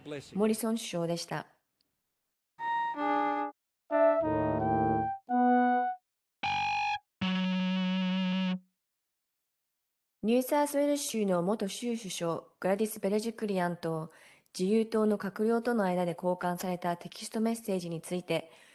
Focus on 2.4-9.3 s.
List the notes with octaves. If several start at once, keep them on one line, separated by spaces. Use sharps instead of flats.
A#5
D4 G#4
D4 E5
D#2 A2 D#4
G5
B3 F#5
G5 G#5
F#3